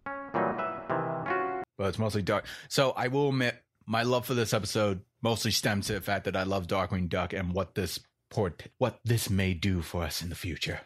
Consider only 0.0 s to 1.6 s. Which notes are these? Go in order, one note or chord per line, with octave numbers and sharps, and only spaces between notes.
C#4
A#2 E3 F#3 G3 D#4
B4 E5
C3 D#3 E3
C#4 F4 F#4